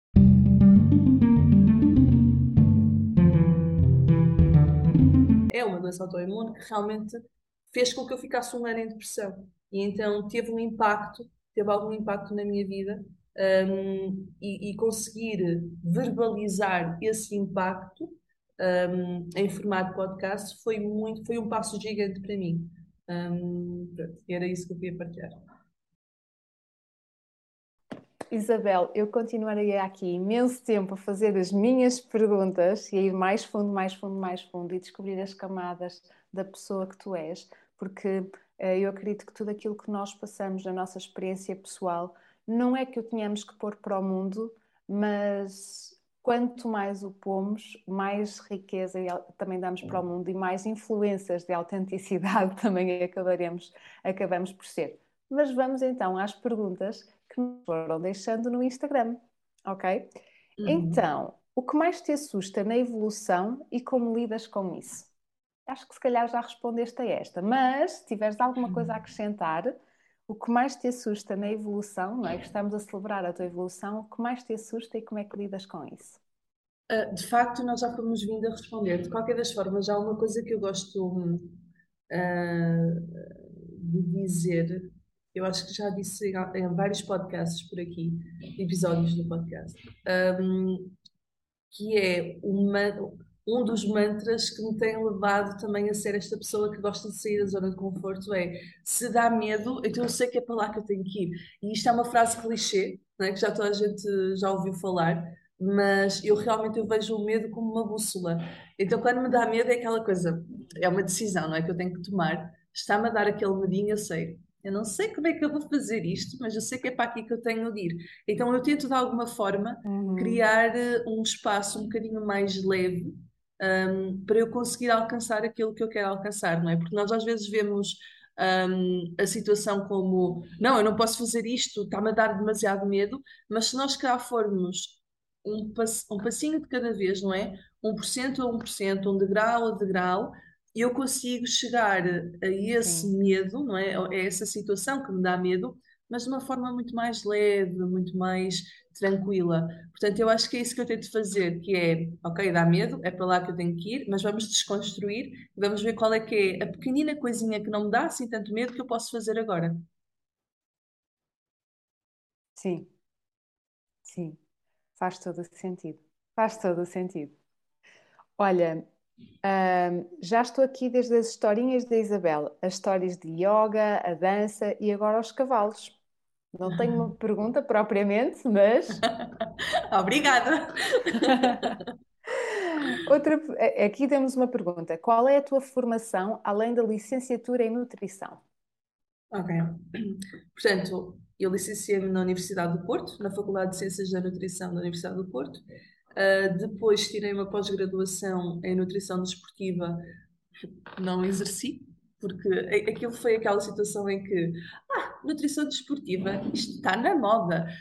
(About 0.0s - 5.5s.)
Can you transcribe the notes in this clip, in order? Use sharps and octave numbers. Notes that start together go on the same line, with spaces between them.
E2 C3 G3
G3
G3
G2 D3 A3
D4
C4
A#3
F2 D3
G3
A3
D4
E2 C3 C4
C4
A#3
G2 D3 A3
F2 D3 F3
E3
F2 C3
E3
E2 D3 E3
D3
D3
E3
D4
F2 D3 C4
C4
A3